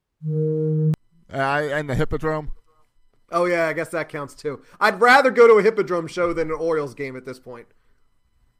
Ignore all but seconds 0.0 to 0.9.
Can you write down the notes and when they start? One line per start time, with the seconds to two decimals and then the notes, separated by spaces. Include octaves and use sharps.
0.22 D#3